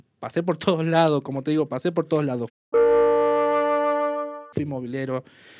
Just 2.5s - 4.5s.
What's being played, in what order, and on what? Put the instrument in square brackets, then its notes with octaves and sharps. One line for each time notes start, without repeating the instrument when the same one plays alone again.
[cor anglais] D4 [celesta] A#4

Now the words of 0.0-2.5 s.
pasé por todos lados, como te digo, pasé por todos lados.